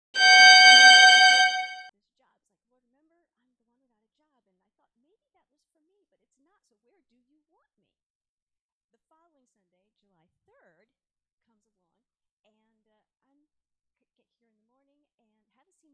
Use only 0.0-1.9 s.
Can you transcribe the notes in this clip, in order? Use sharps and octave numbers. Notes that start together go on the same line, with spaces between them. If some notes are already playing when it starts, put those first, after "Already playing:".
F#5 G6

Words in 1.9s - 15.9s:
this job. It's like Lord, remember I'm the one without a job, and I thought maybe that was for me, but it's not. So where do you want me? The following Sunday, July 3rd, comes along, and uh, I'm get here in the morning and haven't seen